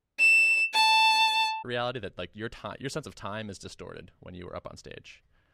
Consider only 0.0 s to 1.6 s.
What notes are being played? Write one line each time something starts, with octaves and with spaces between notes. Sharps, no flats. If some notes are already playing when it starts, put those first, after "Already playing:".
E7
A5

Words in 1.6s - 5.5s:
reality that like your time your sense of time is distorted when you were up on stage.